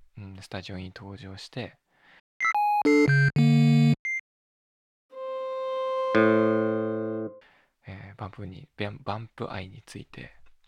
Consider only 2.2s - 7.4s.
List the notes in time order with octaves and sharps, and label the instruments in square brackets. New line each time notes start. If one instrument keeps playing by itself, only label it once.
[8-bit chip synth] E6 B6 C7
G#5
D4 A4 C7
C#3 G6
D3 A#3
C7
[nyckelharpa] C5
[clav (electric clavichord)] A2